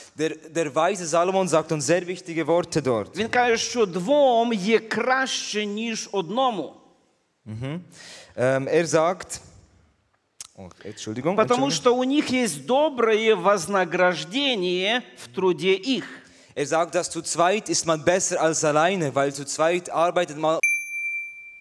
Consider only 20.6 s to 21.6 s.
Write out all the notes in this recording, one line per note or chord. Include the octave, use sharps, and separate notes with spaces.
D7